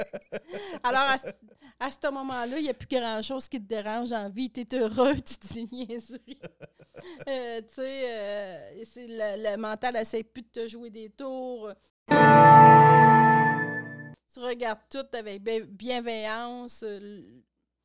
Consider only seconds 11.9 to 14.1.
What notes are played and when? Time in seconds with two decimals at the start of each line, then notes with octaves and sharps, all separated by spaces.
12.11 A#2 D3 E3 D4 A4 A6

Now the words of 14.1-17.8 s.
Tu regardes tout avec bienveillance. Euh,